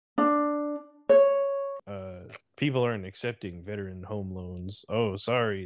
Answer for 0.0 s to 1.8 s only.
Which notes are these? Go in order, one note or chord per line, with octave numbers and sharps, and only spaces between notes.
D4
C#5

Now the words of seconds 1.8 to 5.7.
Uh, people aren't accepting veteran home loans. Oh, sorry.